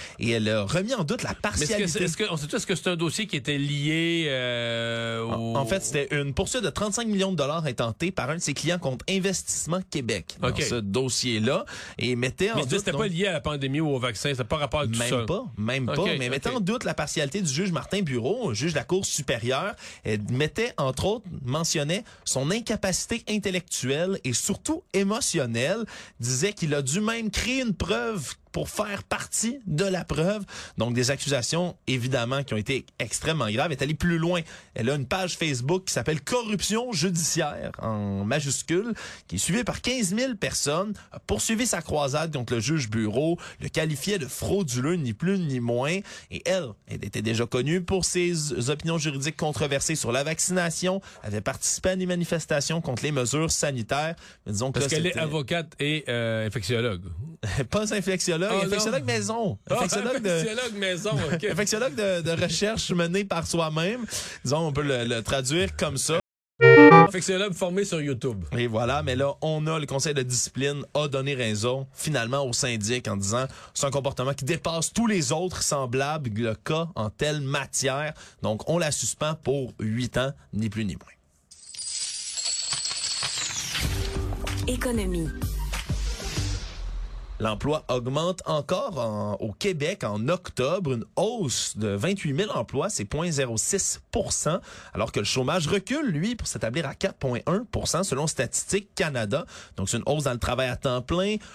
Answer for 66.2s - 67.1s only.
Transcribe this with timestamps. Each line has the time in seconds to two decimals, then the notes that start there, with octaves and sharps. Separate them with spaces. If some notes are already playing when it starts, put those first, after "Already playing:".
66.62 C3 A#4
66.76 D4
66.91 E3 G4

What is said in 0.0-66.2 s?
et elle a remis en doute la Mais est-ce que, partialité. c'est- est-ce que, on sait est-ce que c'est un dossier qui était lié euh, au... En, en fait, c'était une poursuite de 35 millions de dollars intentée par un de ses clients contre Investissement Québec dans ce dossier-là et mettait en Mais doute c'était pas lié à la pandémie ou au vaccin, c'était pas rapport avec tout ça. Même pas, même pas. Mais mettait en doute la partialité du juge Martin Bureau, un juge de la Cour supérieure. Elle mettait, entre autres, mentionnait son incapacité intellectuelle et surtout émotionnelle. Disait qu'il a dû même créer une preuve pour faire partie de la preuve. Donc, des accusations, évidemment, qui ont été extrêmement graves. Elle est allée plus loin. Elle a une page Facebook qui s'appelle Corruption judiciaire, en majuscule, qui est suivie par 15 000 personnes, a poursuivi sa croisade contre le juge bureau, le qualifiait de frauduleux, ni plus ni moins. Et elle, elle était déjà connue pour ses opinions juridiques controversées sur la vaccination, avait participé à des manifestations contre les mesures sanitaires. Mais disons que Parce qu'elle est avocate et euh, infectiologue. pas infectiologue, Ah, infectiologue maison. Infectiologue de... Infectiologue maison, OK. Infectiologue de, de recherche menée par soi-même. Disons, on peut le, le traduire comme ça.